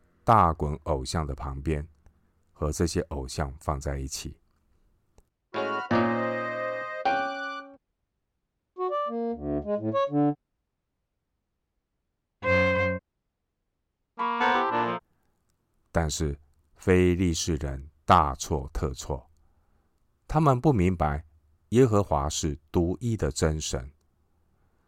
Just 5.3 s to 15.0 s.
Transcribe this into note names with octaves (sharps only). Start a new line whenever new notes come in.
A2 G#3 C#4 F#4 B5 F6
A#2 C#4 D#4 C5 D5 D#5
C#4 G5 D6 F#6
F#4
D5
A#3
D2
G#3
A2
C#5
D3
F#2 C5
A#3 B5 C#6
B3 A4 C5 A#5
E4 G4
A#2 D4
F3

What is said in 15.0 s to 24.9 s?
但是非利士人大错特错，他们不明白耶和华是独一的真神。